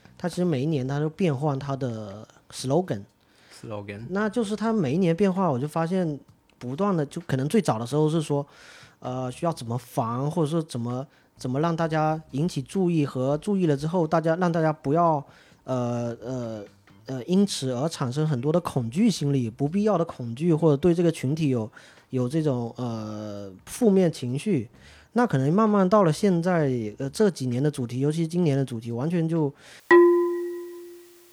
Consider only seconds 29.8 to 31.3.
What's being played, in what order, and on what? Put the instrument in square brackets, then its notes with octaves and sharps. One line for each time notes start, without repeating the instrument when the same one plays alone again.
[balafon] F4